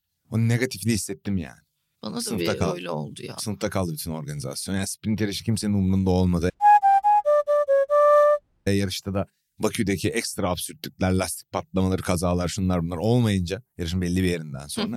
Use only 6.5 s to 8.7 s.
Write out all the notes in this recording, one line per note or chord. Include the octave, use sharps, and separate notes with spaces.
G#5
G5
G#5
D5
D5
C#5
D5